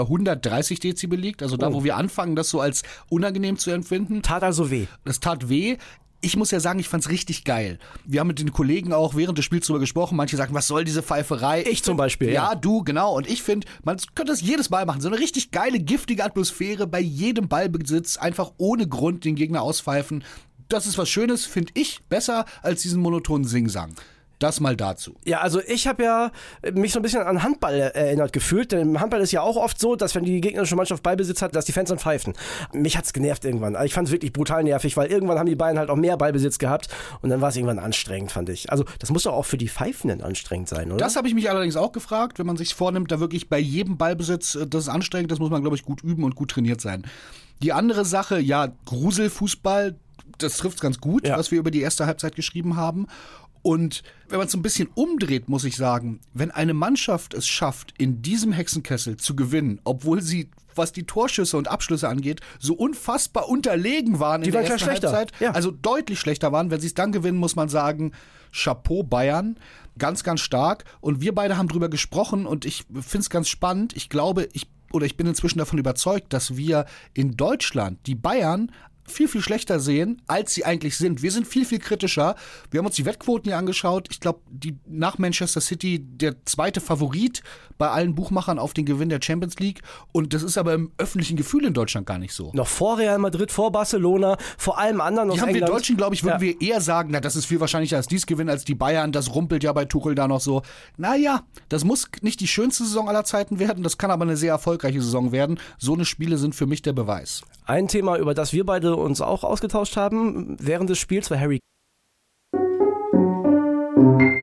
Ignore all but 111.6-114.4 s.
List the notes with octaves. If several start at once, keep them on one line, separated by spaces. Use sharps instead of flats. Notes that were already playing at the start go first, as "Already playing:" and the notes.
F#4
G#4
F#3
D4
C3
C7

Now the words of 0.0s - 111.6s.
130 Dezibel liegt. Also da, Oh. wo wir anfangen, das so als unangenehm zu empfinden. Tat also weh. Das tat weh. Ich muss ja sagen, ich fand's richtig geil. Wir haben mit den Kollegen auch während des Spiels drüber gesprochen. Manche sagen, was soll diese Pfeiferei? Ich zum Beispiel, Ja, ja. du, genau. Und ich finde, man könnte das jedes Mal machen. So eine richtig geile, giftige Atmosphäre bei jedem Ballbesitz. Einfach ohne Grund den Gegner auspfeifen. Das ist was Schönes, finde ich, besser als diesen monotonen Singsang. Das mal dazu. Ja, also ich habe ja mich so ein bisschen an Handball erinnert gefühlt, denn im Handball ist ja auch oft so, dass wenn die gegnerische Mannschaft Ballbesitz hat, dass die Fans dann pfeifen. Mich hat's genervt irgendwann. Also ich fand es wirklich brutal nervig, weil irgendwann haben die Bayern halt auch mehr Ballbesitz gehabt und dann war es irgendwann anstrengend, fand ich. Also das muss doch auch für die Pfeifenden anstrengend sein, oder? Das habe ich mich allerdings auch gefragt, wenn man sich vornimmt, da wirklich bei jedem Ballbesitz, äh, das ist anstrengend, das muss man, glaube ich, gut üben und gut trainiert sein. Die andere Sache, ja, Gruselfußball, das trifft ganz gut, Ja. was wir über die erste Halbzeit geschrieben haben. Und wenn man es ein bisschen umdreht, muss ich sagen, wenn eine Mannschaft es schafft, in diesem Hexenkessel zu gewinnen, obwohl sie, was die Torschüsse und Abschlüsse angeht, so unfassbar unterlegen waren Die in waren der ersten schlechter. Halbzeit, Ja. also deutlich schlechter waren, wenn sie es dann gewinnen, muss man sagen, Chapeau Bayern, ganz, ganz stark. Und wir beide haben drüber gesprochen und ich finde es ganz spannend. Ich glaube, ich oder ich bin inzwischen davon überzeugt, dass wir in Deutschland die Bayern viel, viel schlechter sehen, als sie eigentlich sind. Wir sind viel, viel kritischer. Wir haben uns die Wettquoten hier angeschaut. Ich glaube, die nach Manchester City der zweite Favorit bei allen Buchmachern auf den Gewinn der Champions League. Und das ist aber im öffentlichen Gefühl in Deutschland gar nicht so. Noch vor Real Madrid, vor Barcelona, vor allem anderen aus Die haben wir England. Deutschen, glaube ich, würden Ja. wir eher sagen, na, das ist viel wahrscheinlicher als dies gewinnen als die Bayern. Das rumpelt ja bei Tuchel da noch so. Naja, das muss nicht die schönste Saison aller Zeiten werden, das kann aber eine sehr erfolgreiche Saison werden. So eine Spiele sind für mich der Beweis. Ein Thema, über das wir beide uns auch ausgetauscht haben während des Spiels, war Harry